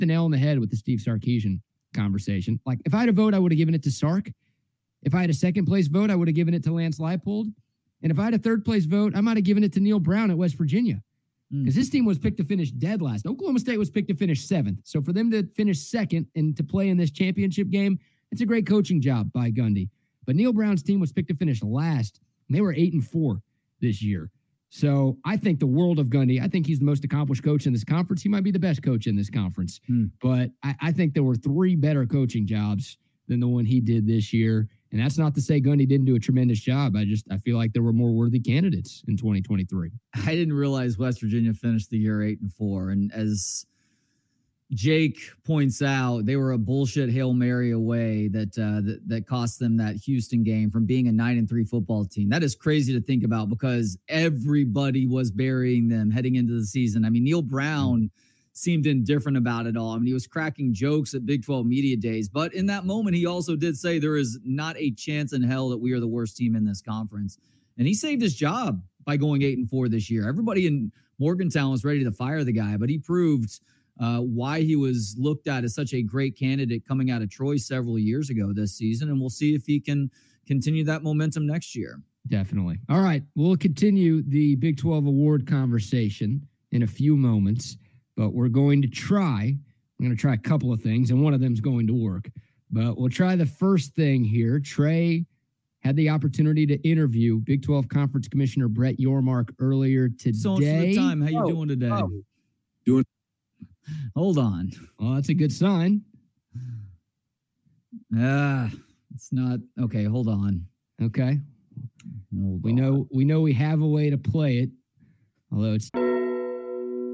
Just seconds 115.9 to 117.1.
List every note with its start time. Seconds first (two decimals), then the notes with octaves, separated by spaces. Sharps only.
115.94 B3 F#4 B4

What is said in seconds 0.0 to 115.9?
the nail on the head with the Steve Sarkisian conversation. Like, if I had a vote, I would have given it to Sark. If I had a second place vote, I would have given it to Lance Leipold. And if I had a third place vote, I might have given it to Neal Brown at West Virginia because mm. his team was picked to finish dead last. Oklahoma State was picked to finish seventh. So for them to finish second and to play in this championship game, it's a great coaching job by Gundy. But Neal Brown's team was picked to finish last. They were eight and four this year. So I think the world of Gundy. I think he's the most accomplished coach in this conference. He might be the best coach in this conference. Mm. But I, I think there were three better coaching jobs than the one he did this year. And that's not to say Gundy didn't do a tremendous job. I just I feel like there were more worthy candidates in 2023. I didn't realize West Virginia finished the year eight and four. And as Jake points out, they were a bullshit hail mary away that uh, that, that cost them that Houston game from being a nine and three football team. That is crazy to think about because everybody was burying them heading into the season. I mean, Neal Brown. Seemed indifferent about it all. I mean, he was cracking jokes at Big 12 media days, but in that moment, he also did say there is not a chance in hell that we are the worst team in this conference. And he saved his job by going eight and four this year. Everybody in Morgantown was ready to fire the guy, but he proved uh, why he was looked at as such a great candidate coming out of Troy several years ago this season. And we'll see if he can continue that momentum next year. Definitely. All right. We'll continue the Big 12 award conversation in a few moments but we're going to try. I'm going to try a couple of things, and one of them is going to work. But we'll try the first thing here. Trey had the opportunity to interview Big 12 Conference Commissioner Brett Yormark earlier today. So for the time, how you oh, doing today? Oh. Doing. Hold on. Well, that's a good sign. Ah, it's not okay. Hold on. Okay. Hold we on. know we know we have a way to play it. Although it's